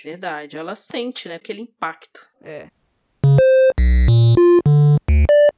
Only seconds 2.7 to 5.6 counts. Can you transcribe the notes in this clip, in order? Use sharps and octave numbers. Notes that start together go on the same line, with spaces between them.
C#3
C5
B1
A#2
F4
D3
D2
D5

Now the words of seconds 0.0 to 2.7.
Verdade, ela sente, né, aquele impacto. É.